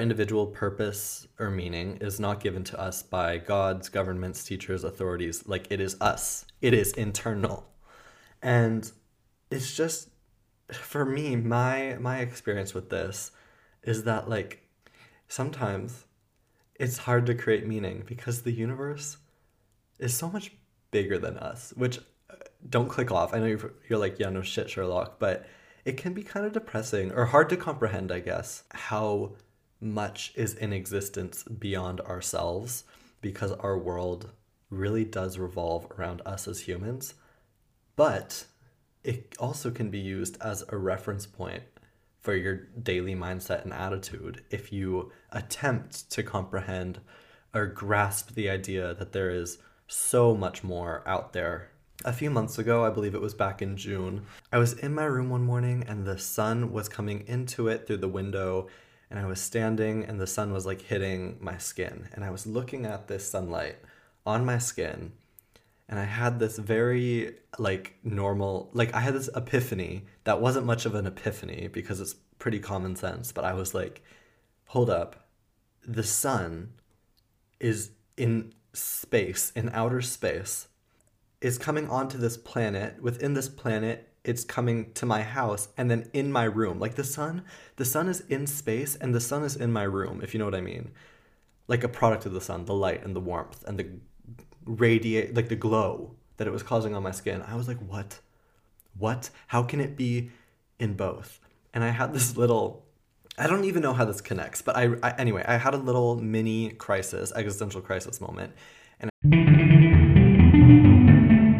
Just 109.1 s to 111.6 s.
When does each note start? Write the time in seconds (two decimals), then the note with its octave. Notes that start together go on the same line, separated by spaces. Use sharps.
109.24 D3
109.32 E3
109.47 G2 D3
109.59 E3
109.70 D3 E3
109.81 E3
109.92 E2 D3
110.16 B2 G3
110.38 E2 B3
110.54 D4
110.61 B2
110.69 D4
110.84 G2 B3
111.07 D3 A3
111.30 G2 A3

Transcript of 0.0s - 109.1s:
individual purpose or meaning is not given to us by gods, governments, teachers, authorities. Like it is us, it is internal. And it's just for me, my my experience with this is that like sometimes it's hard to create meaning because the universe is so much bigger than us, which uh, don't click off. I know you're, you're like, yeah, no shit, Sherlock, but it can be kind of depressing or hard to comprehend, I guess, how much is in existence beyond ourselves because our world really does revolve around us as humans. But it also can be used as a reference point for your daily mindset and attitude if you attempt to comprehend or grasp the idea that there is so much more out there. A few months ago, I believe it was back in June, I was in my room one morning and the sun was coming into it through the window. And I was standing and the sun was like hitting my skin. And I was looking at this sunlight on my skin. And I had this very like normal, like I had this epiphany that wasn't much of an epiphany because it's pretty common sense. But I was like, hold up, the sun is in space, in outer space, is coming onto this planet. Within this planet, it's coming to my house and then in my room. Like the sun, the sun is in space and the sun is in my room, if you know what I mean. Like a product of the sun, the light and the warmth and the radiate, like the glow that it was causing on my skin. I was like, what? What? How can it be in both? And I had this little I don't even know how this connects, but I, I, anyway, I had a little mini crisis, existential crisis moment, and